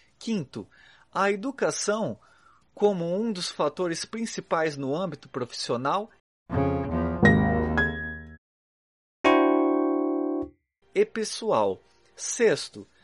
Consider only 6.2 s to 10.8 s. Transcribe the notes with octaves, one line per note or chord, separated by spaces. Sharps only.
F2 C#3
E2 F3
G#1 D#2 A#6
G#6
D4 E4 F#4 C5 G5 C#6